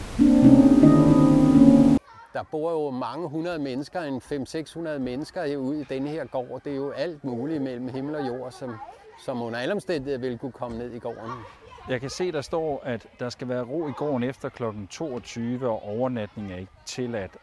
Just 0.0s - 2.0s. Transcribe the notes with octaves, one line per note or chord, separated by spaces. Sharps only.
A#3 C4 D4
C3 A3 C#4 D#4
D3 D#3 A3 D4 E4 D#5
C4 D#4
A#3 C#4